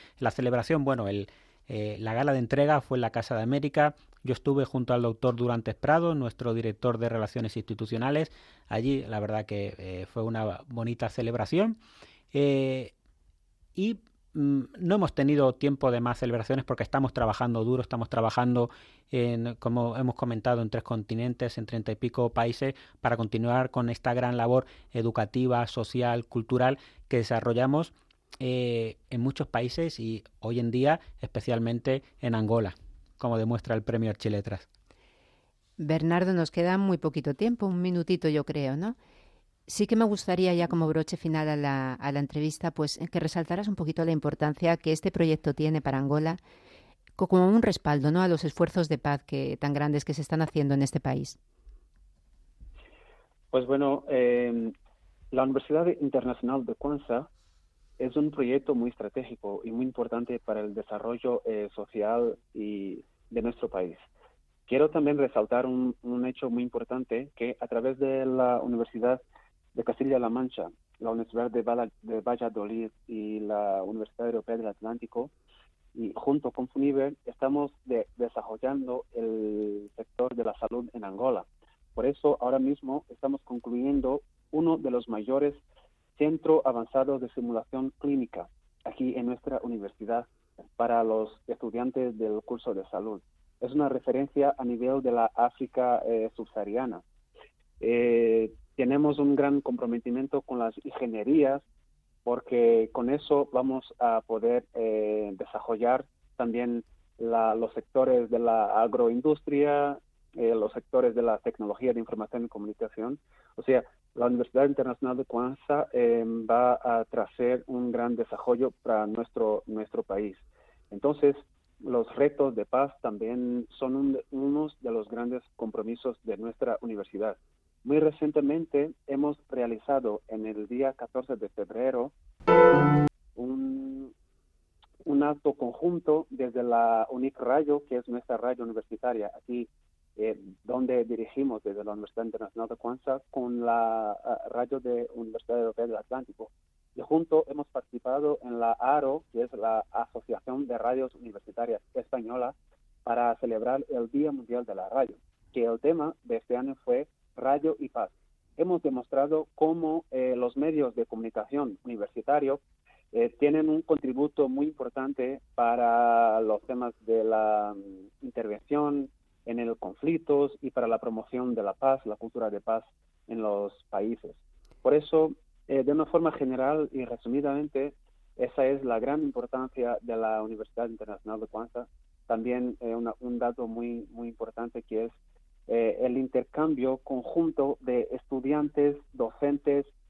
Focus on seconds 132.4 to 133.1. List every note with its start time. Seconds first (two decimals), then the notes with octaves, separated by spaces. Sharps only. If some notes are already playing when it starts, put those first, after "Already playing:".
132.48 F3 A4 B4
132.72 D3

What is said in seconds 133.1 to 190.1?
un, acto conjunto desde la UNIC Rayo, que es nuestra radio universitaria, aquí eh, donde dirigimos desde la Universidad Internacional de Kwanzaa con la uh, radio de Universidad Europea del Atlántico. Y junto hemos participado en la ARO, que es la Asociación de Radios Universitarias Española, para celebrar el Día Mundial de la Radio, que el tema de este año fue Radio y Paz hemos demostrado cómo eh, los medios de comunicación universitarios eh, tienen un contributo muy importante para los temas de la mm, intervención en el conflictos y para la promoción de la paz, la cultura de paz en los países. Por eso, eh, de una forma general y resumidamente, esa es la gran importancia de la Universidad Internacional de Kwanzaa. También un dato muy, muy importante que es eh, el intercambio conjunto de estudiantes, docentes,